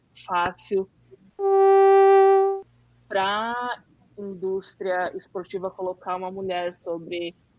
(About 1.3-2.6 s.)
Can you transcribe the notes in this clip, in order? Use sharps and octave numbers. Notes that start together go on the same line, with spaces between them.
G4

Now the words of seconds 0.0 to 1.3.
fácil